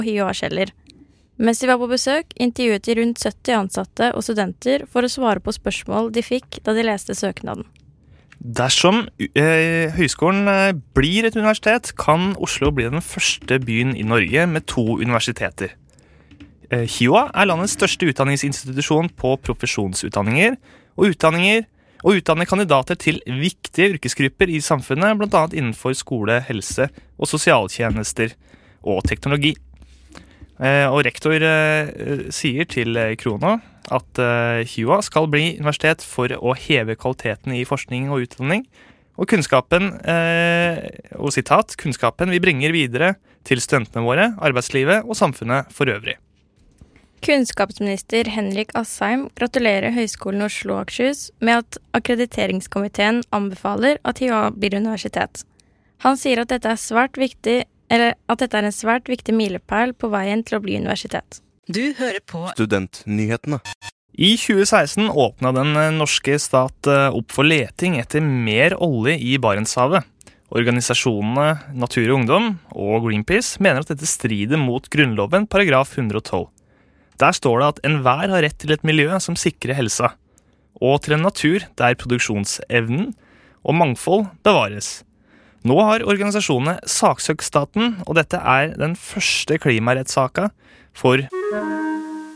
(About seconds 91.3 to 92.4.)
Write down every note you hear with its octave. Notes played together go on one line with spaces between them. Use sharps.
F#4
G#4
G#3
D#4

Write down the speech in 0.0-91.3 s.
HiOA Kjeller. Mens de var på besøk, intervjuet de rundt 70 ansatte og studenter for å svare på spørsmål de fikk da de leste søknaden. Dersom eh, høyskolen eh, blir et universitet, kan Oslo bli den første byen i Norge med to universiteter. Eh, HiOA er landets største utdanningsinstitusjon på profesjonsutdanninger og utdanninger og utdanner kandidater til viktige yrkesgrupper i samfunnet, bl.a. innenfor skole, helse og sosialtjenester og teknologi. Og rektor sier til Krono at HiOA skal bli universitet for å heve kvaliteten i forskning og utdanning. Og kunnskapen og sitat, kunnskapen vi bringer videre til studentene våre, arbeidslivet og samfunnet for øvrig. Kunnskapsminister Henrik Asheim gratulerer Høgskolen Oslo og Akershus med at akkrediteringskomiteen anbefaler at HiOA blir universitet. Han sier at dette er svært viktig eller at dette er en svært viktig milepæl på veien til å bli universitet. Du hører på Studentnyhetene. I 2016 åpna den norske stat opp for leting etter mer olje i Barentshavet. Organisasjonene Natur og Ungdom og Greenpeace mener at dette strider mot Grunnloven paragraf 112. Der står det at enhver har rett til et miljø som sikrer helsa, og til en natur der produksjonsevnen og mangfold bevares. Nå har organisasjonene saksøkt staten, og dette er den første klimarettssaka for